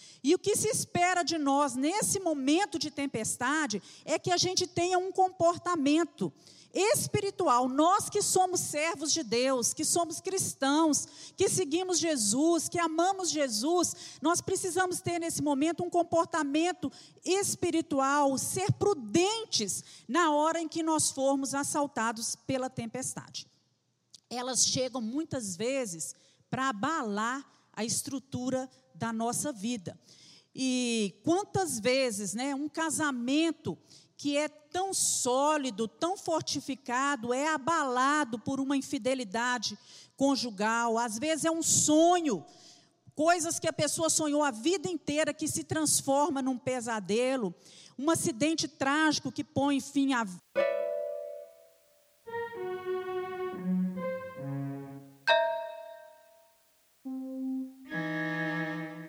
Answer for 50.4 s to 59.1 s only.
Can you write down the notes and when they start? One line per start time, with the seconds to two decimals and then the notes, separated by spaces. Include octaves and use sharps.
50.56 B4 C#5 D5 E5
52.30 A#4
52.60 F#4
53.58 F#3
54.02 C5
54.39 C#3
55.27 D#5 E5 A#5 G6
57.05 C4
57.88 E3 D#4 G#6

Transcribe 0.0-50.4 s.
E o que se espera de nós nesse momento de tempestade é que a gente tenha um comportamento espiritual. Nós que somos servos de Deus, que somos cristãos, que seguimos Jesus, que amamos Jesus, nós precisamos ter nesse momento um comportamento espiritual, ser prudentes na hora em que nós formos assaltados pela tempestade. Elas chegam muitas vezes para abalar a estrutura da nossa vida. E quantas vezes, né, um casamento que é tão sólido, tão fortificado, é abalado por uma infidelidade conjugal, às vezes é um sonho, coisas que a pessoa sonhou a vida inteira que se transforma num pesadelo, um acidente trágico que põe fim a,